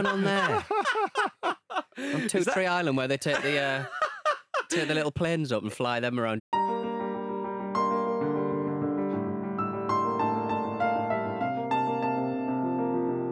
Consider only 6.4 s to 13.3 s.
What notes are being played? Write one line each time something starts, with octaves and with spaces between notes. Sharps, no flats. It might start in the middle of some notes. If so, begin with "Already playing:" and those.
G3 A#5
A#3
A#3
G3
G3
G3
G3
G3
A#3 C6
A#3
A#3
D3
G3
D3
D3
D3
G3
A2
A2
G3
A2 E6
G3
A2 C6
A#3
A2 A5
A#3
A2 A5
A2
A#3 F5
A2
G3 E5
A2
C3 F5
A#3
C3 A5
A#3
C3 A5
C3
C3
C3
F3
A#3
F3
C3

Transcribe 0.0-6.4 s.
on there? On Two Tree Island, where they take the take the little planes up and fly them around